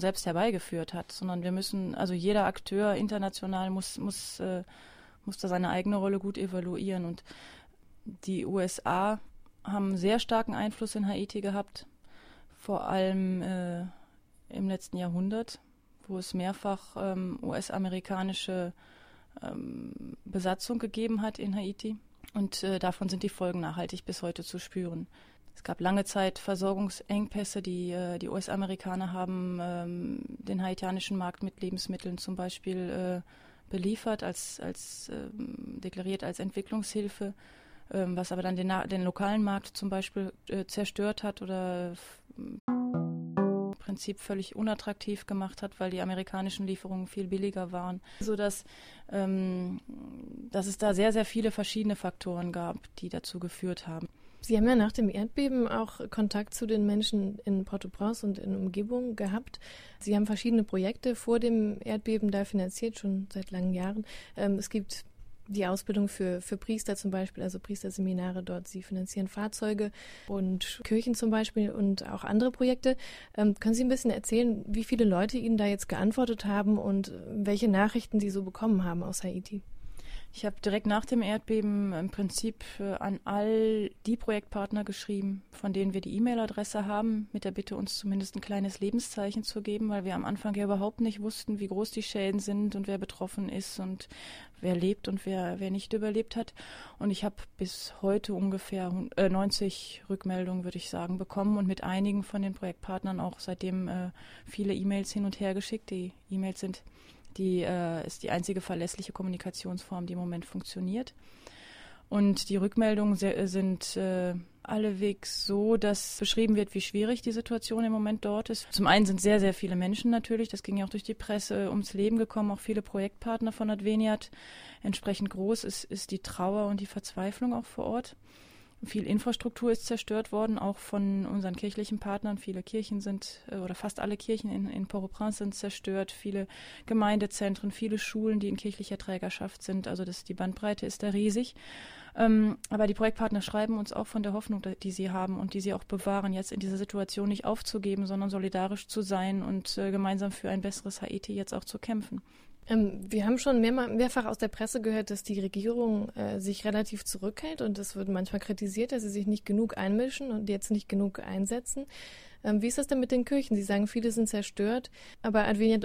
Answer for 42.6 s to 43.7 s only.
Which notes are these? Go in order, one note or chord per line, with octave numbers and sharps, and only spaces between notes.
B3
E3
G3